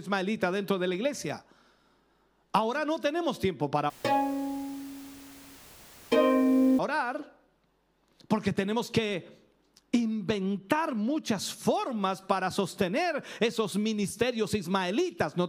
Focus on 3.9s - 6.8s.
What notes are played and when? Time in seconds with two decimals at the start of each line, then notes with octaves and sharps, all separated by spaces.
4.05 C#4
6.12 C4 D#4 A#4